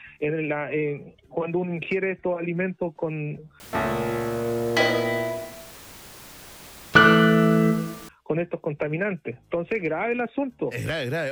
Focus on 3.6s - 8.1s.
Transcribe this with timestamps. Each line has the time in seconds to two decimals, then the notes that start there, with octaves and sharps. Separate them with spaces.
3.73 C#2 A#2 A3
4.77 B3 E4 D#5 G5
6.95 E3 A3 D6 F#6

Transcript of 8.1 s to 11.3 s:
con estos contaminantes. Entonces, grave el asunto. Es grave, grave.